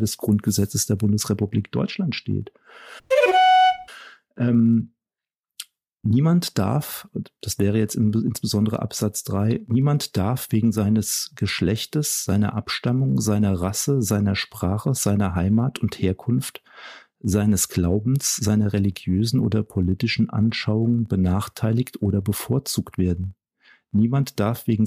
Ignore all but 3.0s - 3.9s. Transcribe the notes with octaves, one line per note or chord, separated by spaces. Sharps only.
C5
D5
B4
F#4
F#5